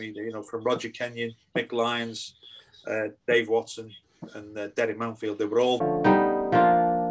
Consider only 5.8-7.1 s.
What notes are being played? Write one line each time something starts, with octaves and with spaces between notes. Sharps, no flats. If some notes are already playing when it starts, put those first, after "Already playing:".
Already playing: D3 F3 A3 C#4
G3 B3 D#4
F3 A#3 D4 F4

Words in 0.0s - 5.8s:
me. You know, from Roger Kenyon, Mick Lyons, uh, Dave Watson, and uh, Derek Mountfield. They were all